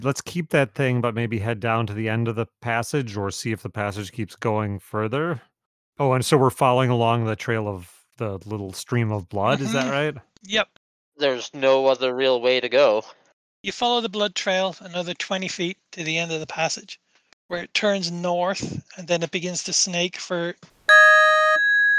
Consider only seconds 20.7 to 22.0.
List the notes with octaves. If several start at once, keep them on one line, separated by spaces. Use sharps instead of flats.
D#5 G#6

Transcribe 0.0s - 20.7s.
Let's keep that thing, but maybe head down to the end of the passage or see if the passage keeps going further. Oh, and so we're following along the trail of the little stream of blood. Is that Mhm. right? Yep. there's no other real way to go. You follow the blood trail another 20 feet to the end of the passage, where it turns north and then it begins to snake for